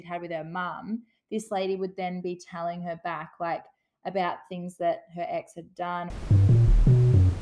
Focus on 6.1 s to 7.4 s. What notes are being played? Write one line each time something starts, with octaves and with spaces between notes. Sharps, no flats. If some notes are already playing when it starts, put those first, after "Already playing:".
G2
A#2
D#1
B2
F#2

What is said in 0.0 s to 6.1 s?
had with her mum, this lady would then be telling her back like about things that her ex had done